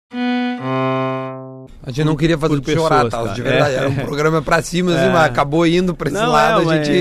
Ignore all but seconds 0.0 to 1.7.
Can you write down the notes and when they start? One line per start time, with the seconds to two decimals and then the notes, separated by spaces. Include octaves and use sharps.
0.14 B3
0.62 C3